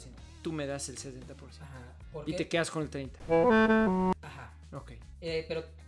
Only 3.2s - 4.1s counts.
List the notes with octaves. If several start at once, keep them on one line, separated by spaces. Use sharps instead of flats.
E3
B3
A3
A3
F#3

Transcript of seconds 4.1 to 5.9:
Ajá. Ok. Eh, pero